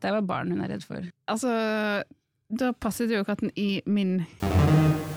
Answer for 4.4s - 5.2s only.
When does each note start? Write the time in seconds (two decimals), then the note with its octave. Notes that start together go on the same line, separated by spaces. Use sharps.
4.43 G2
4.51 F#2
4.59 D3
4.67 D#3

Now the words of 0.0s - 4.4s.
Det bare barn hun er redd for. altså, da passet jo katten i min